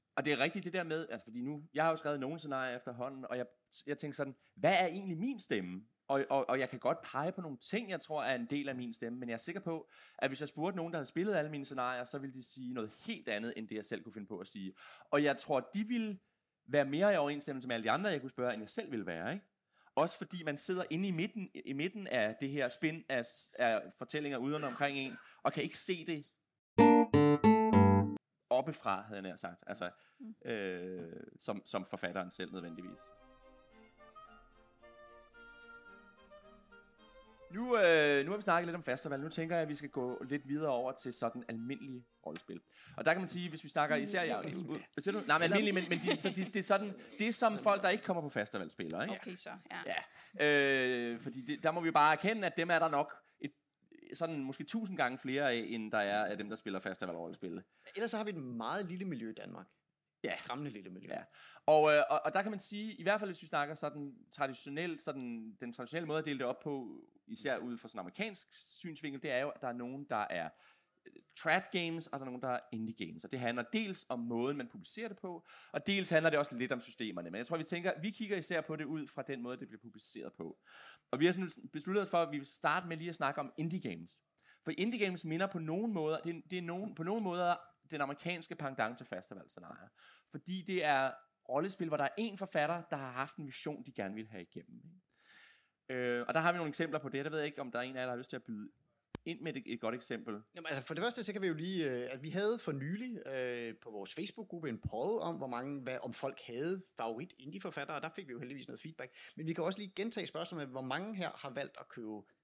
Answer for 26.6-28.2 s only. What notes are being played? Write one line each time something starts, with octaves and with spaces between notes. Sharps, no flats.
A#3 D4
D3
A3
G2